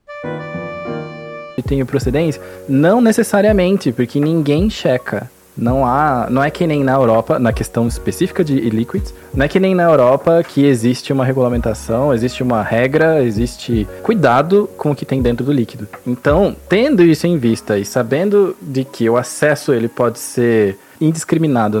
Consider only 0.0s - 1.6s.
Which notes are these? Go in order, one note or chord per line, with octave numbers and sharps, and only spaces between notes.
D5
D#3 A#3 F4 B4
D5
F2
D#3 A#3 F4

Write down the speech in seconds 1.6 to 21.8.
e tenho procedência, não necessariamente, porque ninguém checa Não há, não é que nem na Europa, na questão específica de liquids, não é que nem na Europa que existe uma regulamentação, existe uma regra, existe cuidado com o que tem dentro do líquido. Então, tendo isso em vista e sabendo de que o acesso ele pode ser indiscriminado,